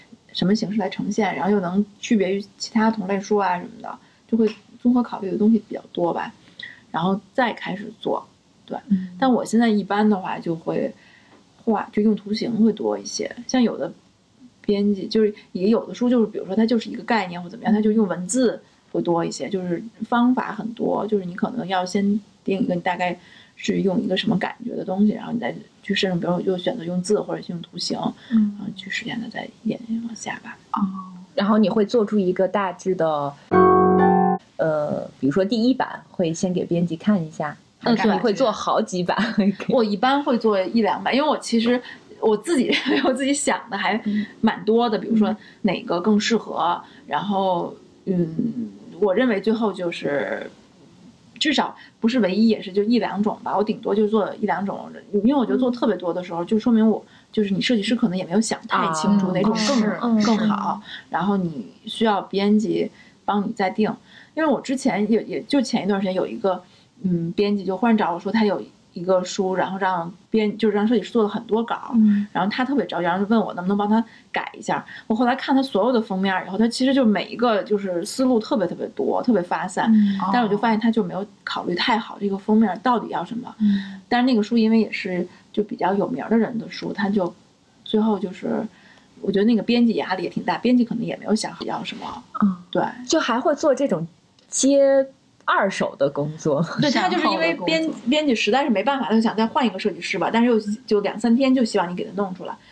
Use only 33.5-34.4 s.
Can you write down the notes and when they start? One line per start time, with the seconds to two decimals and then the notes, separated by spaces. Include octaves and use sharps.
33.51 F#1 B3 F#4 C#6 G6
33.98 C5 F#5 G5 A5 A6